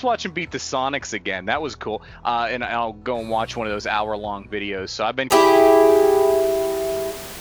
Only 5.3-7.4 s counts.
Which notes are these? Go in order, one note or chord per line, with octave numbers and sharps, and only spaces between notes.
E4 G4 G#4